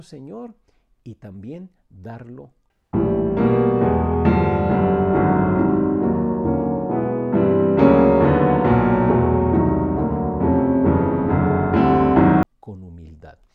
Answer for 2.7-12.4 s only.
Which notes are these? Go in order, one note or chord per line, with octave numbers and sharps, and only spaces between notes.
A#1 A2 E3 G3
B2 G3 A#3
E2 B2 G#3
G2 D3 F3
G1 F#2 D3 G3
G#1 F#2 D3 F#3
G#2 D#3 G3 C4
D#2 D#3 F#3 A#3
D#2 D3 F#3 A#3 C#4
B2 G#3 B3 E4
G2 E3 G3 C4
D2 C#3 F#3 A#3 C#4
D#2 D3 F#3 B3
B1 A#2 F#3
E2 B2 F#3 A3
C2 C3 D#3 F#3
D2 D3 F#3 A#3
F2 C3 F3 A3 C#4
G1 F2 C#3 E3 A3
F#1 F#2 D3
D2 D3 G3 C4
G#1 F#2 D#3